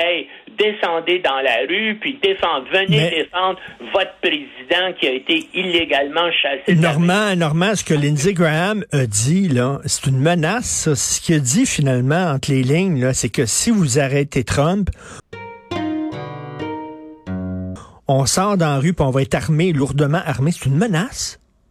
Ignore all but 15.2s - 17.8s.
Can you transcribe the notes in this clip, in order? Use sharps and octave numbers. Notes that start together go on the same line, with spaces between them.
A#4
D#4 F4
B2 D3
D#4 A#4
F#2